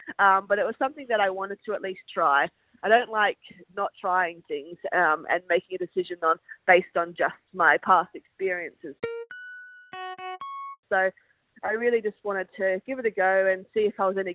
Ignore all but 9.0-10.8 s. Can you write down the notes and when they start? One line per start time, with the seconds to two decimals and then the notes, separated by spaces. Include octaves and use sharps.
9.04 A#4
9.31 F#6
9.93 F#4
10.18 F#4
10.41 C#6